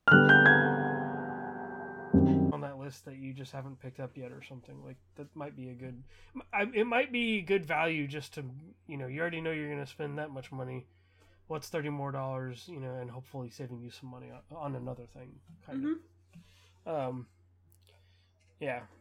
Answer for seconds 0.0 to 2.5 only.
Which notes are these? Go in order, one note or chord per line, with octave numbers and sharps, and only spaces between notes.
F6
D3 G3 B3 F#6
G6
G#6
F#2 D#3 G3 C4